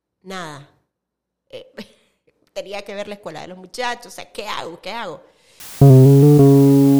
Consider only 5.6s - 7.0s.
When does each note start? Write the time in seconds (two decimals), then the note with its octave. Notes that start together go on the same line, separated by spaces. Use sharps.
5.81 C#3
5.90 C3
6.06 C#3
6.23 D3
6.39 C#3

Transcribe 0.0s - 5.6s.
Nada. Eh, tenía que ver la escuela de los muchachos, o sea, ¿qué hago? ¿Qué hago?